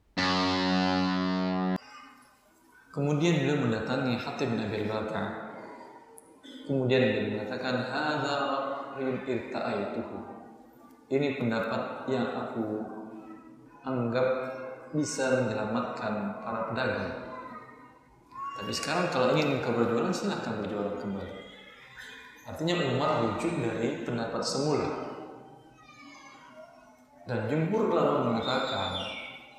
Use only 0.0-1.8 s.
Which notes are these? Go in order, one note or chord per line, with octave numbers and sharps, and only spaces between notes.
F#2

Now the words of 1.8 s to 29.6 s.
kemudian beliau mendatangi Hatib bin Abi Bakar kemudian beliau mengatakan hadza irta'aituhu. Ini pendapat yang aku anggap bisa menyelamatkan para pedagang. Tapi sekarang kalau ingin kau berjualan silahkan berjualan kembali. Artinya Umar rujuk dari pendapat semula. Dan jumhur ulama mengatakan,